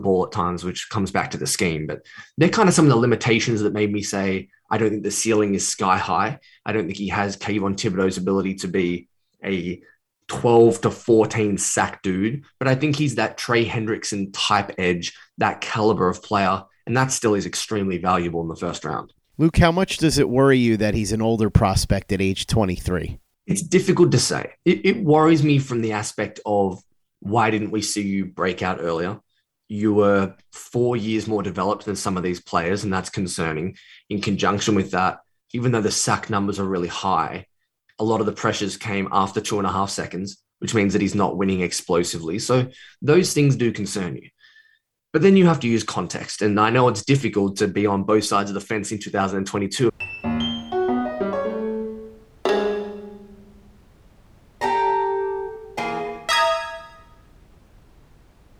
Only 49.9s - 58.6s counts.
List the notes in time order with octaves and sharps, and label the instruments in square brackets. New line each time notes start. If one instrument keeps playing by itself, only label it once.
[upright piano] E7
D#2
G7
F#4
B3
D#5
G3
C#5
A3
[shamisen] G3 G#3
[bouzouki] G4 A4 A#5
E3 A#3 G#4
[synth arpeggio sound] E5 A#5 D#6 G#6